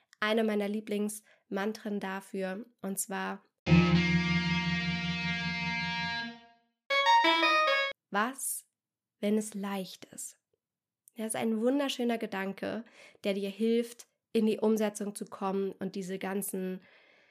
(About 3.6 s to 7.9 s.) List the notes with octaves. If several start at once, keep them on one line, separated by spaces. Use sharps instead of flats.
E2 A#2 D#3 F3
A#3
C#5
A#5
E4
D#5
C#5